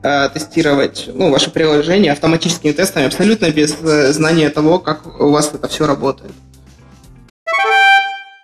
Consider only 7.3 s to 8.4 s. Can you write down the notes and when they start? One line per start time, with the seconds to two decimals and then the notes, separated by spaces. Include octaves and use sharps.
7.47 E5
7.53 C#6
7.59 G5
7.64 A4
7.70 G5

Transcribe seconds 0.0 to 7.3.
тестировать ну, ваше приложение автоматическими тестами абсолютно без э, знания того, как у вас это все работает